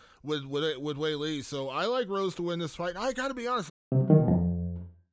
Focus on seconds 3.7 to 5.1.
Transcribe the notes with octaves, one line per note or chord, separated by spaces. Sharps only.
C3
F#3
D#3
B2
F2